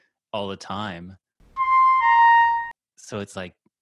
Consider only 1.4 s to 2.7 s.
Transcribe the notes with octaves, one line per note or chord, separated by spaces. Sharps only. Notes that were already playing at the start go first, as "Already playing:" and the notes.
C6
A#5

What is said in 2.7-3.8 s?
So it's like,